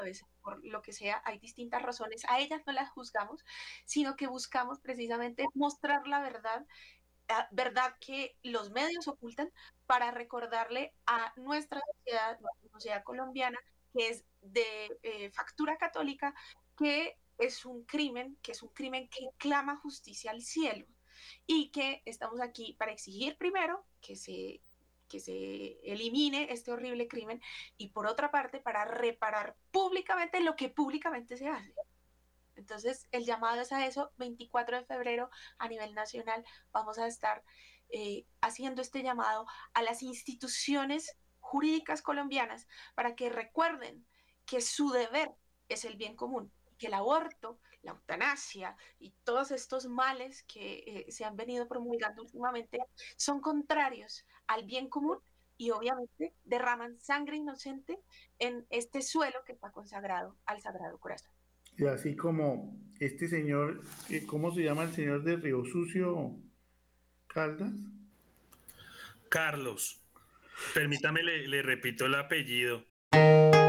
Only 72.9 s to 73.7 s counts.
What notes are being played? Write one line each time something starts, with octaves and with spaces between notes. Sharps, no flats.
D#3 A#4
G#4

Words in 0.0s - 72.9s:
a veces por lo que sea, hay distintas razones, a ellas no las juzgamos, sino que buscamos precisamente mostrar la verdad verdad que los medios ocultan para recordarle a nuestra sociedad, nuestra sociedad colombiana, que es de eh, factura católica, que es un crimen, que es un crimen que clama justicia al cielo y que estamos aquí para exigir primero que se, que se elimine este horrible crimen y por otra parte para reparar públicamente lo que públicamente se hace. Entonces, el llamado es a eso. 24 de febrero a nivel nacional vamos a estar eh, haciendo este llamado a las instituciones jurídicas colombianas para que recuerden que su deber es el bien común, que el aborto, la eutanasia y todos estos males que eh, se han venido promulgando últimamente son contrarios al bien común y obviamente derraman sangre inocente en este suelo que está consagrado al Sagrado Corazón. Y así como este señor, eh, ¿cómo se llama el señor de Río Sucio Caldas? Carlos. Permítame, le, repito el apellido.